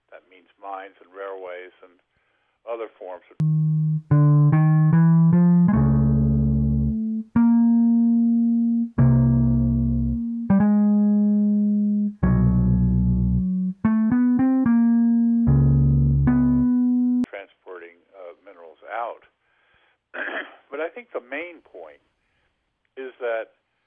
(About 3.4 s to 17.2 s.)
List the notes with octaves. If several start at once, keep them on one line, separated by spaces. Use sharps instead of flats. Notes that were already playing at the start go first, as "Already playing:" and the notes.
Already playing: D#3
D3
D#3
E3
F3
G#3
C#2 C#3 A3
A#3
C2 C3 A#3
G3
G#3
C2 B2 F#3
A3
B3
C4
A#3
C#2 C#3
B3